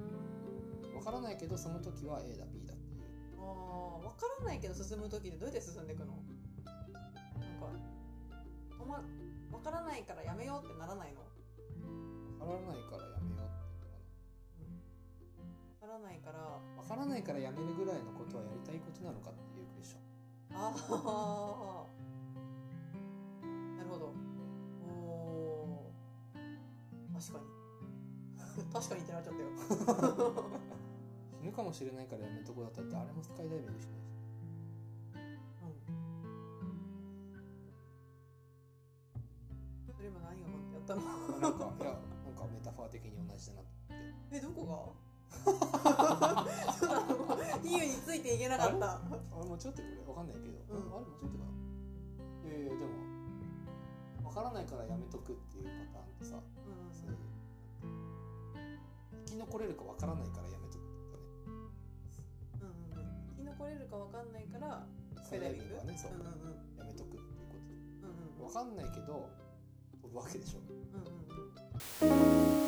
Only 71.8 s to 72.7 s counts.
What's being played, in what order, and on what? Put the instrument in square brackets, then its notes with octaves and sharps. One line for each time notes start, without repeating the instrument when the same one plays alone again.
[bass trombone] E2 [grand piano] D#4
[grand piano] C#4
D#4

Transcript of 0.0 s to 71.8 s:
分からないけどその時は A だ B だ分 からないけど進む時ってどうやって進んでいくの？なんか止まわ分からないからやめようってならないの？分からないからやめようって分からないから。分からないからやめるぐらいのことはやりたいことなのかっていうクエスチョン。ああなるほど。お確かに確かにってなっちゃったよ。死ぬかもしれないからやめとこうだったら誰もスカイダイビングしないしうん。それ今何が待ってやったの？なんかいやなんかメタファー的に同じだなと思って。えどこが？そうなの比喩についていけなかった。あれ？もうちょっとこれわかんないけど、うん。あれもうちょっとか。ないやいやでもわからないからやめとくっていうパターンってさ、うん。そういう生き残れるかわからないからやめとくとね。うんうんうん。生き残れるかわかんないからスカイダイビングはねそう、うんうんうん。やめとくっていうこと。でうんうん。わかんないけど飛ぶわけでしょ。うんうんうん。